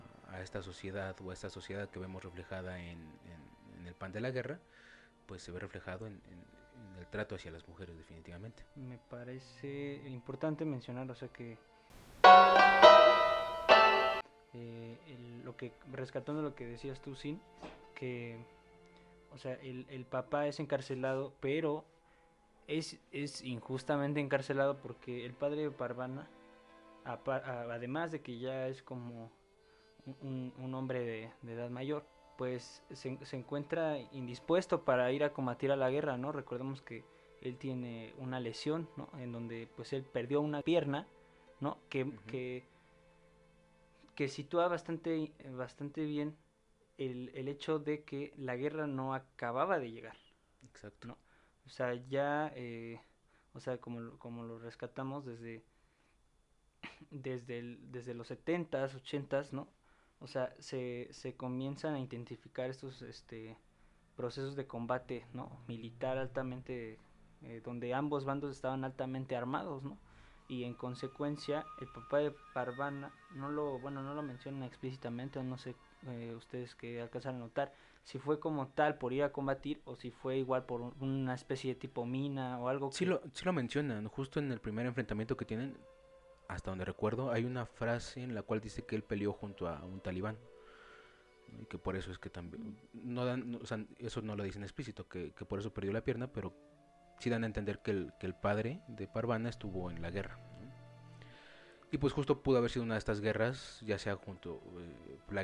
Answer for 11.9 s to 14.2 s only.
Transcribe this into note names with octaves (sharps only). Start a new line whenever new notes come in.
G3 C#5 F#5
G4 G5
B4 D#5 E5
A3 G4 D5 E5 A5